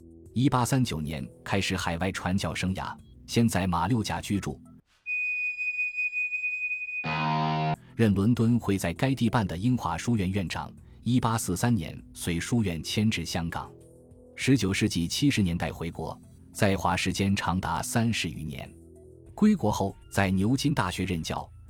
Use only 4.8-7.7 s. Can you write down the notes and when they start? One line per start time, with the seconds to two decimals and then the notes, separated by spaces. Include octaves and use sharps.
5.06 D#7
7.05 D#2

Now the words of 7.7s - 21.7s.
任伦敦会在该地办的英华书院院长。一八四三年随书院迁至香港，十九世纪七十年代回国，在华时间长达三十余年。归国后在牛津大学任教，